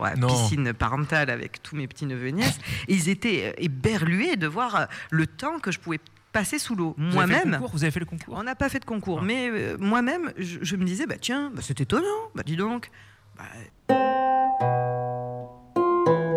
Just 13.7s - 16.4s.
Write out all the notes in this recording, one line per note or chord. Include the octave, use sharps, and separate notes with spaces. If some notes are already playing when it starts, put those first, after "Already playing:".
C4
B2
F4
E3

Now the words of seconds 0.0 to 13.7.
à la piscine parentale avec tous mes petits neveux et nièces. Et ils étaient euh, éberlués de voir euh, le temps que je pouvais passer sous l'eau. Moi-même. Vous avez fait le concours On n'a pas fait de concours. Ah. Mais moi-même, je, me disais, bah tiens, bah, c'est étonnant. Bah dis donc. Bah,